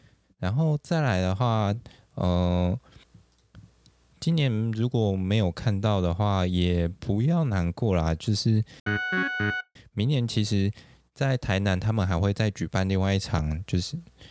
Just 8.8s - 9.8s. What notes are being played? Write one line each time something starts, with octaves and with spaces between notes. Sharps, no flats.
G#2 F#5
F#3 C#4
G#2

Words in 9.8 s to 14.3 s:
明年其实。在台南，他们还会再举办另外一场，就是